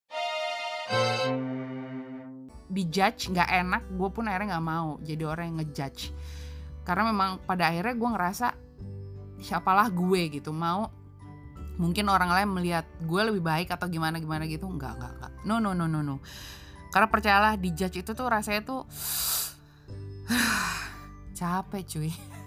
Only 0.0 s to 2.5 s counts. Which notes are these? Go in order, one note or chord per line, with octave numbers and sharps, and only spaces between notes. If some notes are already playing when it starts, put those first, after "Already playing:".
D#5 F5 A#5
A#2 A4 C5 F#5 E6 G6
C3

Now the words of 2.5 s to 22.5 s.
di judge nggak enak, gue pun akhirnya nggak mau jadi orang yang ngejudge. Karena memang pada akhirnya gue ngerasa siapalah gue gitu mau mungkin orang lain melihat gue lebih baik atau gimana gimana gitu nggak nggak nggak no no no no no karena percayalah di judge itu tuh rasanya tuh capek cuy